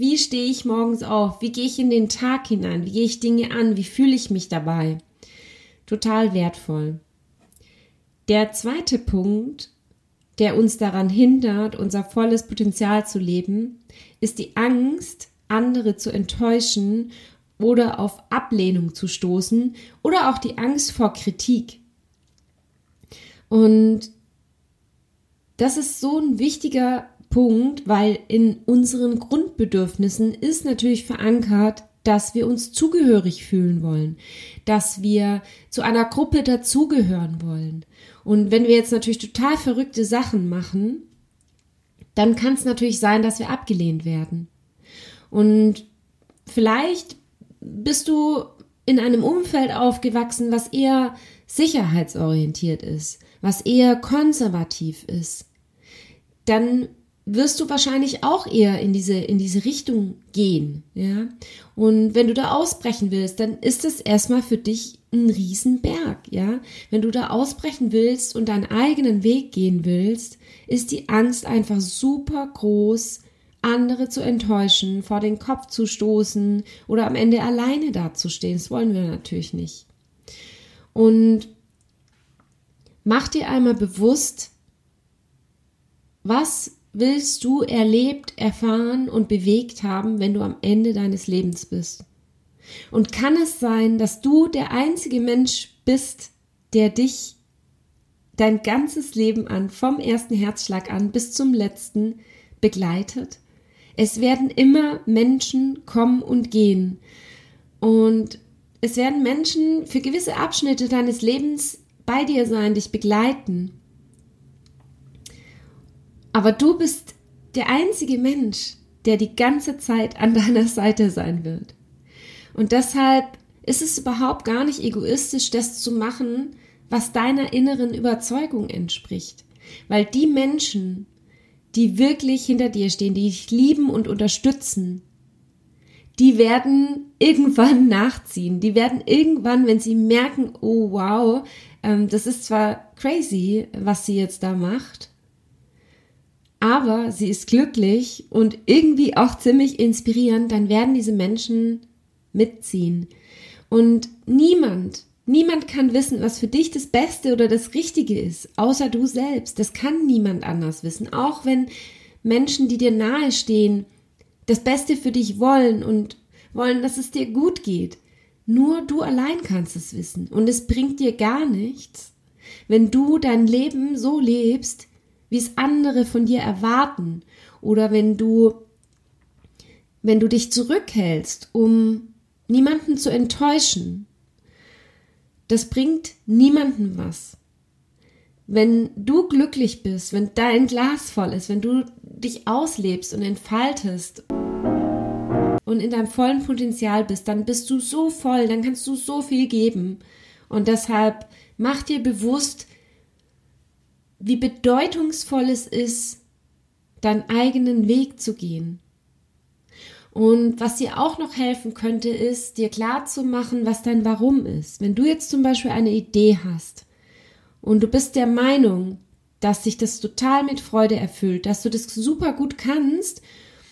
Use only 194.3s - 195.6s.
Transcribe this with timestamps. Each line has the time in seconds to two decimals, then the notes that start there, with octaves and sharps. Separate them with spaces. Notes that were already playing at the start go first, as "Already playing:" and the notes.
Already playing: F#3 A3 C#4 E4
194.63 A#2 G3 C4 D#4
195.30 C2 A#2 F#3 A#3 D#4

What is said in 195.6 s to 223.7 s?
und in deinem vollen Potenzial bist, dann bist du so voll, dann kannst du so viel geben. Und deshalb mach dir bewusst, wie bedeutungsvoll es ist, deinen eigenen Weg zu gehen. Und was dir auch noch helfen könnte, ist, dir klar zu machen, was dein Warum ist. Wenn du jetzt zum Beispiel eine Idee hast und du bist der Meinung, dass sich das total mit Freude erfüllt, dass du das super gut kannst